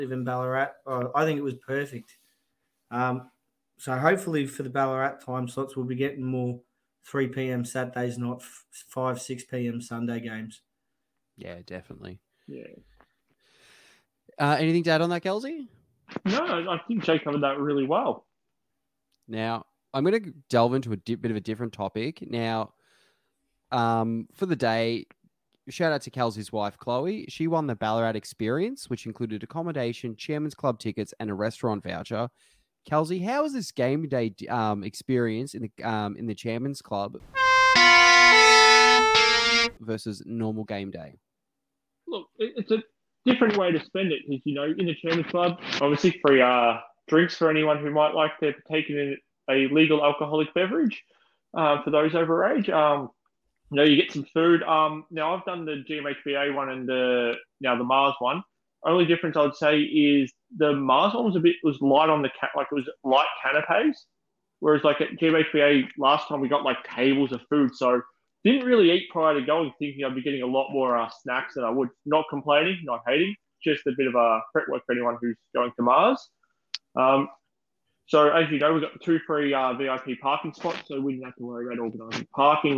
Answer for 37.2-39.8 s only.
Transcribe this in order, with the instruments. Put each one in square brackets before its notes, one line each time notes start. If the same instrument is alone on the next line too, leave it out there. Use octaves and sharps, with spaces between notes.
[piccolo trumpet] C5
[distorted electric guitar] B3 [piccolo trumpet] F4
[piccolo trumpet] A4
[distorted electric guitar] A#3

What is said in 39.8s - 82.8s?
versus normal game day? Look, it's a different way to spend it because, you know, in the Chairman's Club, obviously free uh, drinks for anyone who might like to partake in a legal alcoholic beverage uh, for those over age. Um, you know, you get some food. Um, now, I've done the GMHBA one and the now the Mars one. Only difference I'd say is the Mars one was a bit was light on the cat, like it was light canapes, whereas like at GMHBA last time we got like tables of food. So didn't really eat prior to going, thinking I'd be getting a lot more uh, snacks than I would. Not complaining, not hating, just a bit of a prep work for anyone who's going to Mars. Um, so as you know, we've got two free uh, VIP parking spots, so we didn't have to worry about organising parking.